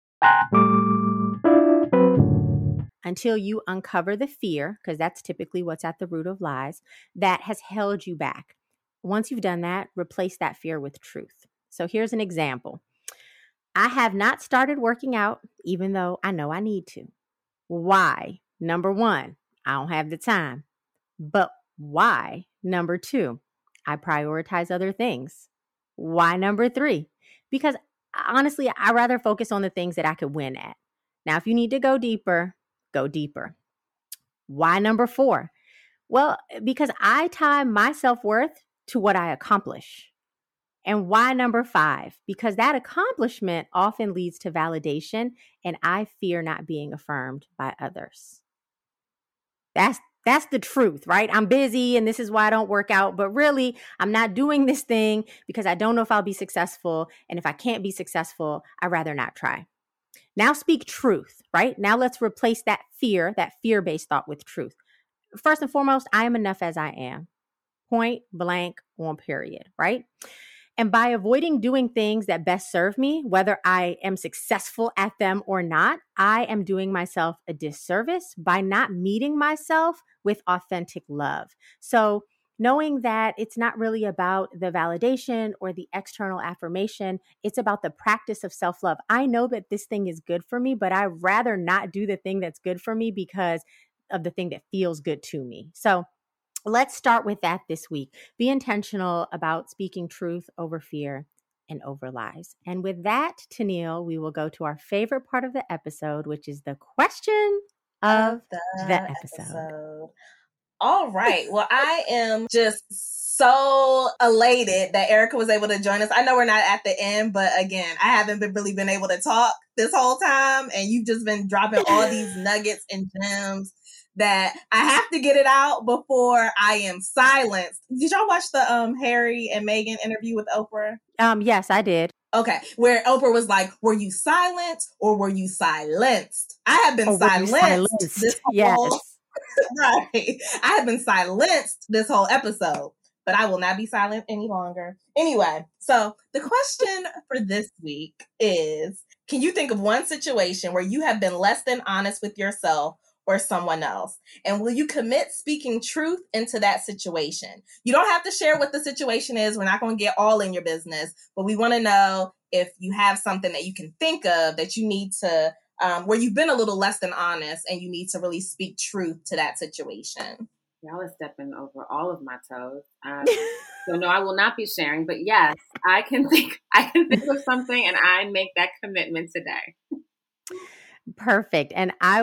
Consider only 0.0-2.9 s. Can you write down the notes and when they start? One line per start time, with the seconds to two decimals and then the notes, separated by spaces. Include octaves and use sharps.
0.22 G5 G#5 A#5 C6 F#6
0.52 A2 G3 A3 D6
1.44 D4 E4 F4 D5 E5
1.93 F#3 C4 B4
2.17 C#2 F#2 A2 D3